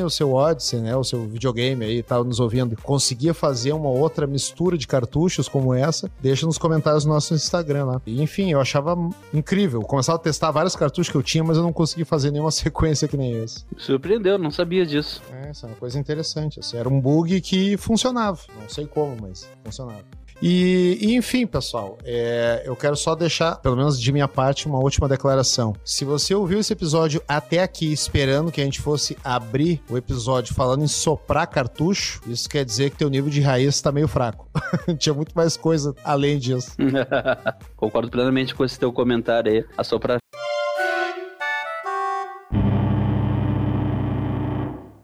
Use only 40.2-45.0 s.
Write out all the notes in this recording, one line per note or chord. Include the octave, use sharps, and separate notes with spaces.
D5 F5 C6
F4 F#4 E5 F#5
D5 F#5 A5
E5
F#4 G4
C2 G#2 G3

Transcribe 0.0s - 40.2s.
o seu Odyssey, né, o seu videogame aí, tava nos ouvindo, conseguia fazer uma outra mistura de cartuchos como essa, deixa nos comentários do nosso Instagram lá. E, enfim, eu achava incrível. Eu começava a testar vários cartuchos que eu tinha, mas eu não consegui fazer nenhuma sequência que nem esse. Surpreendeu, não sabia disso. É, essa é uma coisa interessante. Assim, era um bug que funcionava. Não sei como, mas funcionava. E, e, enfim, pessoal, é, eu quero só deixar, pelo menos de minha parte, uma última declaração. Se você ouviu esse episódio até aqui esperando que a gente fosse abrir o episódio falando em soprar cartucho, isso quer dizer que teu nível de raiz está meio fraco. Tinha muito mais coisa além disso. Concordo plenamente com esse teu comentário aí. A soprar